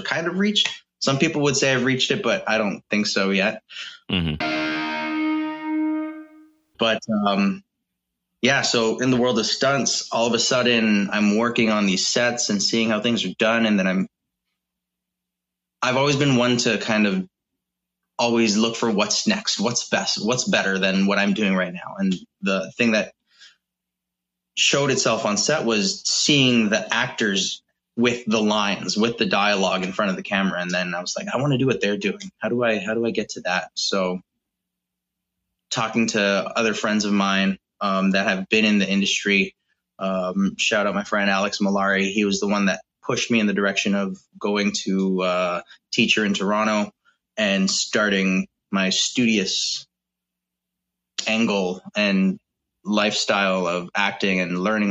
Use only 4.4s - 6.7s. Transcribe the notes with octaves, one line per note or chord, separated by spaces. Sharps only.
D#4 F5